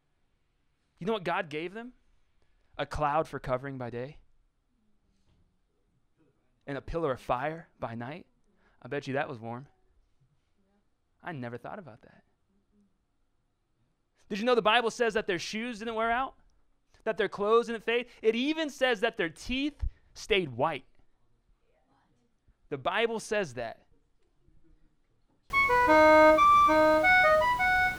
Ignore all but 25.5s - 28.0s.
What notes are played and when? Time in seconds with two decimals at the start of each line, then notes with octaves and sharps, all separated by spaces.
25.53 C#6
25.69 B4
25.88 D#4
26.38 D6
26.68 D#4
27.03 F#5
27.24 D#5
27.41 B5
27.59 F#5